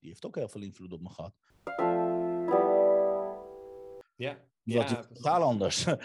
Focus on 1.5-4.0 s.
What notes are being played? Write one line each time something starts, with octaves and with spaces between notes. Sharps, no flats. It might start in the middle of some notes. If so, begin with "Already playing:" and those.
F5
F3 A3 C4 F4 E5
G3 B3 E4